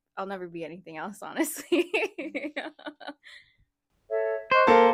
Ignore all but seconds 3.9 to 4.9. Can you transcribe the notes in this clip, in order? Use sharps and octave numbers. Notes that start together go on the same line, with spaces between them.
A4 C#5 E5
C5 D#5 C#6 F#6
A#3 G4 A4 A#4 A5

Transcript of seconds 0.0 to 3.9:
I'll never be anything else, honestly.